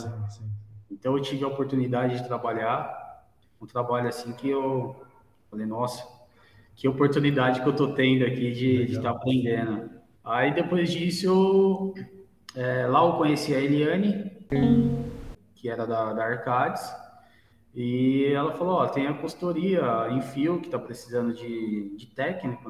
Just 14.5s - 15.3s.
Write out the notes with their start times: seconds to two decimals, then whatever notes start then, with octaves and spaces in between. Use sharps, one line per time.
14.52 C#3
14.55 B3
14.59 F#2
14.63 A#3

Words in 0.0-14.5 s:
Sim, sim. Então eu tive a oportunidade de trabalhar, um trabalho assim que eu falei, nossa, que oportunidade que eu tô tendo aqui de estar tá aprendendo. Aí depois disso, eu, é, lá eu conheci a Eliane,